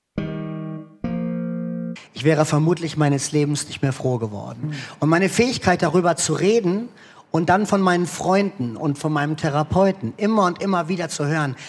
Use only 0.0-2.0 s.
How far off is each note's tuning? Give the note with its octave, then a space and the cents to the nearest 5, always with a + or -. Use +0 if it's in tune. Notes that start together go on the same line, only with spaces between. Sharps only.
D#3 +25 G3 +25
F3 -10 A#3 -15